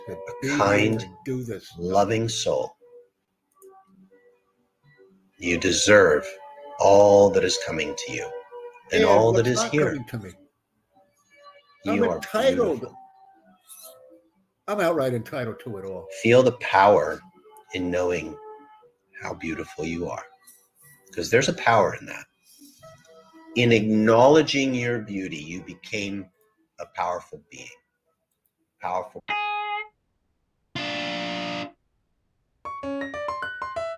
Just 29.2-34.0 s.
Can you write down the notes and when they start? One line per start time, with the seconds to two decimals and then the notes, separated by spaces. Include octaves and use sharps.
29.30 G#4
30.76 D4 F4
32.65 C#6
32.83 C#4
33.01 A#6
33.14 D5
33.28 C6
33.42 F#6
33.62 C6
33.76 E5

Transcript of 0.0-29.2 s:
to be kind, and do this. loving soul. You deserve all that is coming to you and all that is here. to me. I'm You are entitled. beautiful. I'm outright entitled to it all. Feel the power in knowing how beautiful you are. Because there's a power in that. In acknowledging your beauty, you became a powerful being, powerful